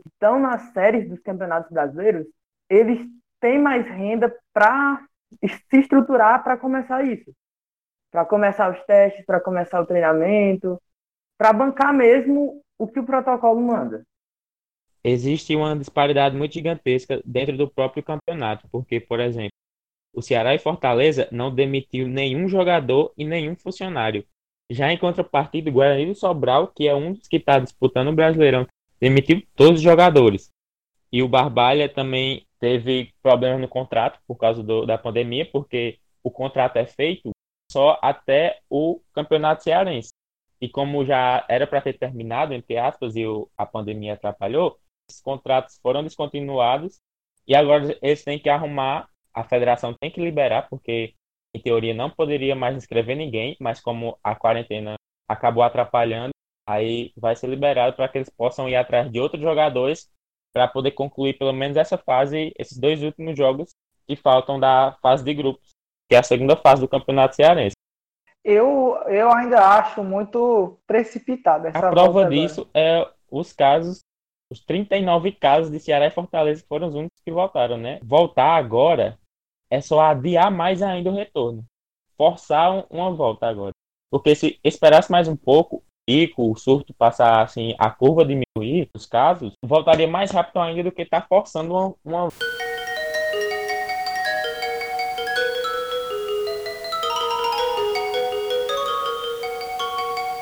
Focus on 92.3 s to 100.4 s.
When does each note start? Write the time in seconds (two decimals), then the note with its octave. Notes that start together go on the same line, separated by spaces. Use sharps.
92.41 A#4 F#6
92.60 F#5 A#6
92.78 A#4
92.87 A#6
92.97 D#5
93.14 D#5 A#6
93.33 G#4
93.41 A#6
93.51 F#5
93.68 F#5 A#6
93.89 F#5
94.07 F#5
94.16 A#6
94.25 D#5 G#6
94.44 A#4
94.62 F#5
94.81 F#5
94.99 F#5
95.18 A#4
95.27 G#6
95.36 B4 F#6
95.55 B4
95.64 E6
95.74 B4
95.92 B4
96.10 G#4
96.28 G#4
96.47 E5
96.66 E5
96.84 E5
96.92 E6
97.03 A#4 D#6
97.10 A#5
97.16 B5
97.21 A#4
97.31 A#5
97.39 A#4
97.44 A#5
97.52 G#5
97.58 B4 A#5
97.77 G#4
97.95 F#5
98.14 B4
98.32 G#4
98.50 B4
98.69 C#5 D#6
98.77 C#6
98.86 A#4 D#6
99.06 A#4
99.24 A#4
99.43 F#5
99.61 F#5
99.79 A#4 C#6
99.98 F#5
100.17 F#5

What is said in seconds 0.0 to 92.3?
que estão nas séries dos campeonatos brasileiros, eles têm mais renda para se estruturar para começar isso. Para começar os testes, para começar o treinamento, para bancar mesmo o que o protocolo manda. Existe uma disparidade muito gigantesca dentro do próprio campeonato, porque, por exemplo, o Ceará e Fortaleza não demitiu nenhum jogador e nenhum funcionário. Já em contrapartida, o Guarani do Sobral, que é um dos que está disputando o Brasileirão, demitiu todos os jogadores. E o Barbalha também teve problemas no contrato por causa do, da pandemia, porque o contrato é feito só até o Campeonato Cearense. E como já era para ter terminado, entre aspas, e o, a pandemia atrapalhou, esses contratos foram descontinuados e agora eles têm que arrumar, a federação tem que liberar, porque em teoria não poderia mais inscrever ninguém, mas como a quarentena acabou atrapalhando, aí vai ser liberado para que eles possam ir atrás de outros jogadores para poder concluir pelo menos essa fase, esses dois últimos jogos que faltam da fase de grupos, que é a segunda fase do Campeonato Cearense. Eu, eu ainda acho muito precipitado essa A prova disso é os casos, os 39 casos de Ceará e Fortaleza que foram os únicos que voltaram, né? Voltar agora é só adiar mais ainda o retorno. Forçar uma volta agora. Porque se esperasse mais um pouco, pico, o surto passar assim, a curva diminuir, os casos, voltaria mais rápido ainda do que estar tá forçando uma, uma